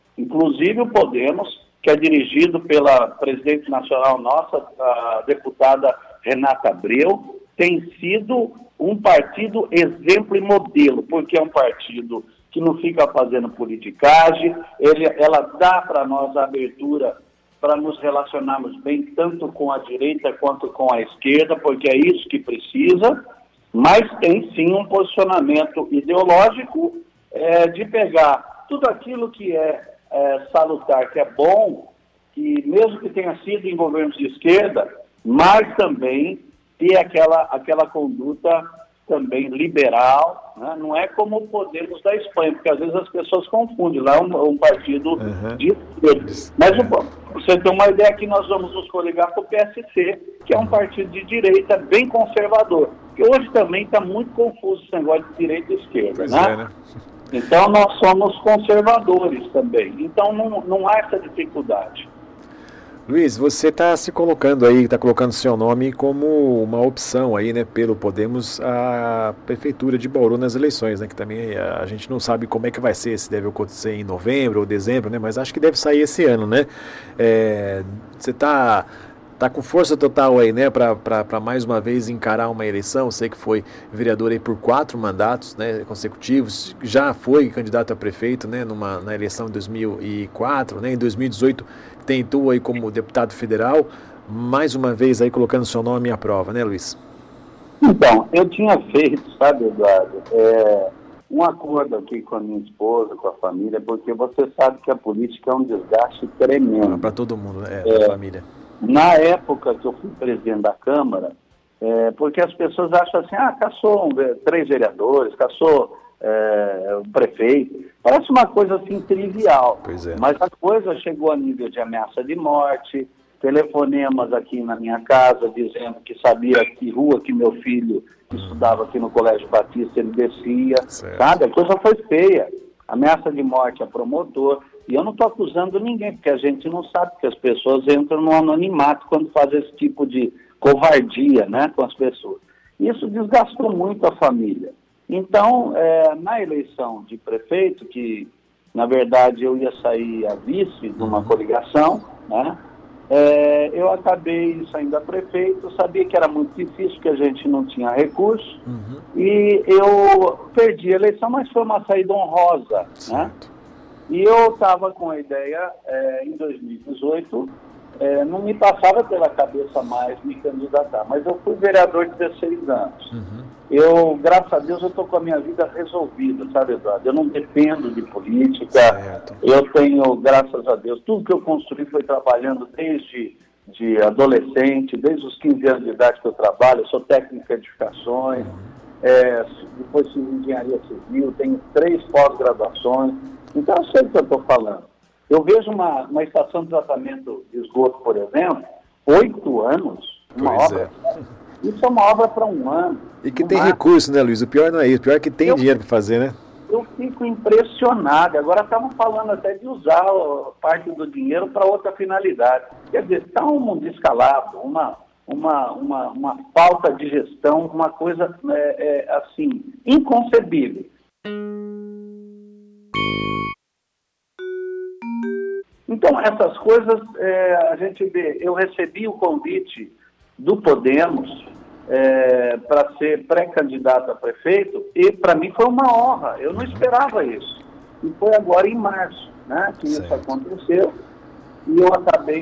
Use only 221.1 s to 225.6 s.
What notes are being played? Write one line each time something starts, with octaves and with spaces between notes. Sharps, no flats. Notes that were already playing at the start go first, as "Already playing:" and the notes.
G#3
G#1 C#6 C#7 G7
F#4
A#3
G4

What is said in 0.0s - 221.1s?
Inclusive o Podemos, que é dirigido pela presidente nacional nossa, a deputada Renata Abreu, tem sido um partido exemplo e modelo, porque é um partido que não fica fazendo politicagem, ele, ela dá para nós a abertura para nos relacionarmos bem tanto com a direita quanto com a esquerda, porque é isso que precisa, mas tem sim um posicionamento ideológico é, de pegar tudo aquilo que é, é salutar, que é bom, que mesmo que tenha sido em governos de esquerda, mas também ter aquela, aquela conduta também liberal, né? não é como o Podemos da Espanha, porque às vezes as pessoas confundem, lá é um, um partido uhum. de esquerda. Mas o, você tem uma ideia que nós vamos nos coligar com o PSC, que é um partido de direita bem conservador, que hoje também está muito confuso esse negócio de direita e esquerda. Né? É, né? Então nós somos conservadores também, então não, não há essa dificuldade. Luiz, você está se colocando aí, está colocando seu nome como uma opção aí, né, pelo Podemos, a prefeitura de Bauru nas eleições, né, que também a, gente não sabe como é que vai ser, se deve acontecer em novembro ou dezembro, né, mas acho que deve sair esse ano, né. É, você está tá com força total aí, né, para mais uma vez encarar uma eleição. Sei que foi vereador aí por quatro mandatos, né, consecutivos. Já foi candidato a prefeito, né, numa na eleição de 2004, né, em 2018 tentou aí como deputado federal. Mais uma vez aí colocando seu nome à prova, né, Luiz? Então, eu tinha feito, sabe, Eduardo, é, um acordo aqui com a minha esposa, com a família, porque você sabe que a política é um desgaste tremendo. Ah, para todo mundo, né? É, é, família. Na época que eu fui presidente da Câmara, é, porque as pessoas acham assim, ah, caçou um, três vereadores, caçou é, o prefeito. Parece uma coisa assim trivial. É. Mas a coisa chegou a nível de ameaça de morte, telefonemas aqui na minha casa dizendo que sabia que rua que meu filho hum. estudava aqui no Colégio Batista ele descia, certo. sabe? A coisa foi feia. Ameaça de morte a promotor. E eu não estou acusando ninguém, porque a gente não sabe que as pessoas entram no anonimato quando fazem esse tipo de covardia né, com as pessoas. Isso desgastou muito a família. Então, é, na eleição de prefeito, que na verdade eu ia sair a vice de uma uhum. coligação, né, é, eu acabei saindo a prefeito, sabia que era muito difícil, que a gente não tinha recurso, uhum. e eu perdi a eleição, mas foi uma saída honrosa, né? certo. né? E eu estava com a ideia, é, em 2018, é, não me passava pela cabeça mais me candidatar, mas eu fui vereador de 16 anos. Uhum. Eu, graças a Deus, eu estou com a minha vida resolvida, sabe, Eduardo? Eu não dependo de política, certo. eu tenho, graças a Deus, tudo que eu construí foi trabalhando desde de adolescente, desde os 15 anos de idade que eu trabalho, eu sou técnico de edificações, é, depois fiz engenharia civil, tenho três pós-graduações, então eu sei o que eu estou falando. Eu vejo uma, uma estação de tratamento de esgoto, por exemplo, oito anos, uma pois obra. É. Isso é uma obra para um ano. E que tem mar. recurso, né, Luiz? O pior não é isso, o pior é que tem eu, dinheiro para fazer, né? Eu fico impressionado. Agora estavam falando até de usar parte do dinheiro para outra finalidade. Quer dizer, está um descalabro, uma, uma, uma, uma falta de gestão, uma coisa é, é, assim, inconcebível.